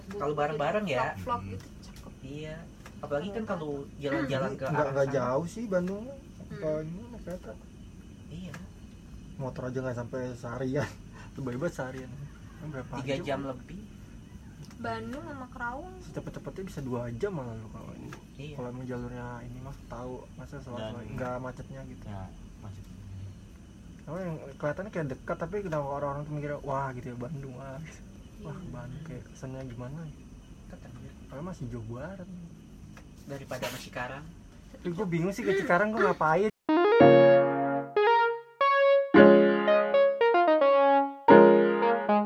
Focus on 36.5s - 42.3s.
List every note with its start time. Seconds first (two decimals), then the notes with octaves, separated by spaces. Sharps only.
36.69 D#4
36.77 F4
36.84 G#4
36.92 A#4
37.00 C#3 F3 A#3 C#5
37.96 G#4
38.07 A#4
38.61 C#5
39.14 F3 G#3 C#4
39.67 D#5
39.94 C#5
40.21 A#4
40.34 F4
40.47 D#4
40.61 C#4
41.28 F3 G#3 C#4 A#4
41.82 A#3
42.09 G#3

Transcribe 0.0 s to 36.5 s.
bu- Kalau bareng-bareng ya. vlog, vlog gitu cakep Iya. Apalagi kan kalau jalan-jalan ke nggak arah nggak sana. jauh sih Bandung Hmm. Kereta Iya. motor aja nggak sampai seharian tiba-tiba seharian Kan berapa Tiga jam lebih. Bandung sama Kerawang cepet-cepetnya bisa dua jam malah lo kalau ini Iya. kalau emang jalurnya ini mah tahu masa soal Dan- nggak macetnya gitu Ya, masih. Karena yang kelihatannya kayak dekat tapi kenapa orang-orang tuh mikirnya wah gitu ya Bandung ah gitu. wah Iya. Bandung kayak kesannya gimana ya Dekat anjir. Padahal masih jauh banget Daripada sama Cikarang. Gue bingung sih ke Cikarang gue ngapain